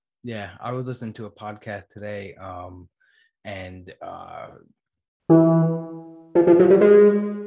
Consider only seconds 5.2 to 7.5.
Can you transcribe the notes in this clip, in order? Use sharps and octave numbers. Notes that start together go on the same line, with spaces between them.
E3
F3
F3
F#3
G3
G#3